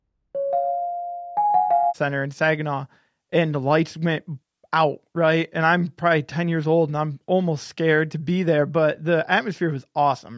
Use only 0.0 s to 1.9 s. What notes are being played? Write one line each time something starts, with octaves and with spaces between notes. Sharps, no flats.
C#5
F5
G#5
F#5
F5